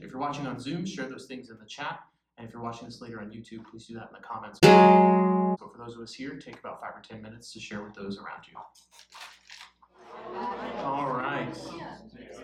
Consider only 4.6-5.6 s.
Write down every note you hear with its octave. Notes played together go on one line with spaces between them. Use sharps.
F#3 G#3